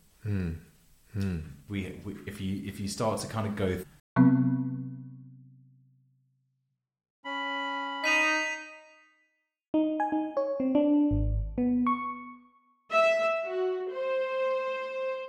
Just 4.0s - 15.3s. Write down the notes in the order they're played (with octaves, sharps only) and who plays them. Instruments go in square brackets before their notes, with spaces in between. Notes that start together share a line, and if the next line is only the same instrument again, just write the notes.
[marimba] C3 F#3 B3 C4
[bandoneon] C#4 B5
[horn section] D#4 [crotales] B6 D#7 F7
[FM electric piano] D#4
G#5
D#4
C#5
C4
D4
G#1
B3
C#6
[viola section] E5
F#4
C5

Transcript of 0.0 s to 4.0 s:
Mm. Mm. we, we if you if you start to kind of go